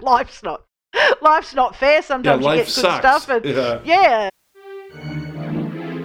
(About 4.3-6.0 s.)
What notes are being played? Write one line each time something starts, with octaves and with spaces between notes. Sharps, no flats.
G4
D#2 D3 D#3 F#6 C#7
D#3 F3 G#3 A#3 D4 E4
E3 C4 E4 F4 G#4 A4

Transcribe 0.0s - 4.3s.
life's not life's not fair sometimes you life get good sucks. stuff and Yeah. yeah